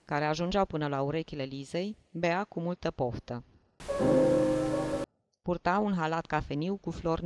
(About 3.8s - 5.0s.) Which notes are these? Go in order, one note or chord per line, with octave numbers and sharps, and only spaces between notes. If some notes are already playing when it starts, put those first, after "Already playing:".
C#5
C#2 C3 D#3 C5
C#5